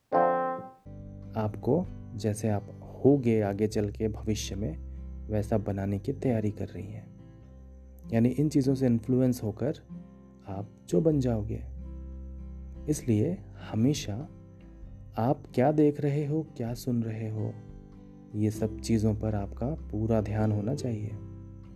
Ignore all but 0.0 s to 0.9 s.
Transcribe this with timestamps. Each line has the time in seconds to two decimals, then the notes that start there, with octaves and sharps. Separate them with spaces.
0.13 D3 F3 C4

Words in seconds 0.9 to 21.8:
आपको जैसे आप होगे आगे चल के भविष्य में वैसा बनाने की तैयारी कर रही हैं। यानी इन चीज़ों से इन्फ्लुएंस होकर आप जो बन जाओगे। इसलिए हमेशा आप क्या देख रहे हो, क्या सुन रहे हो, ये सब चीज़ों पर आपका पूरा ध्यान होना चाहिए।